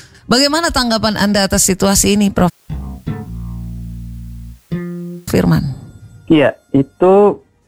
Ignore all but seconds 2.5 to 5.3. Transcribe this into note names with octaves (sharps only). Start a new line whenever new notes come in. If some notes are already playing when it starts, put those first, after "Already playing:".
F#1 C2
F1 G#2 C#3 A3
A#1
F3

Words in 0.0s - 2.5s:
Bagaimana tanggapan Anda atas situasi ini, Prof.